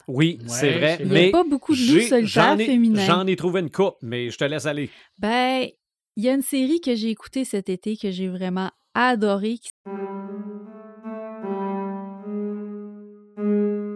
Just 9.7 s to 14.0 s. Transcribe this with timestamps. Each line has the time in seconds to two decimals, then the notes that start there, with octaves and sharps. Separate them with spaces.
9.86 G3
10.25 G#3
10.65 A3
11.04 A3
11.43 G3
12.19 G#3
13.37 G#3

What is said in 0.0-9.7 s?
Oui, Ouais, c'est vrai, Il n'y mais a pas beaucoup de loups solitaires j'en ai, féminins. j'en ai trouvé une coupe, mais je te laisse aller. Ben, il y a une série que j'ai écoutée cet été que j'ai vraiment adorée qui